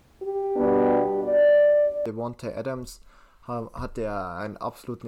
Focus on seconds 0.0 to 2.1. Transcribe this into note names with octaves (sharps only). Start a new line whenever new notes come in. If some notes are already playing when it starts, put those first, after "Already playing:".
G4
B2 G3 B3 D4
D5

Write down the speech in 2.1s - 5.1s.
Devontae Adams hat er einen absoluten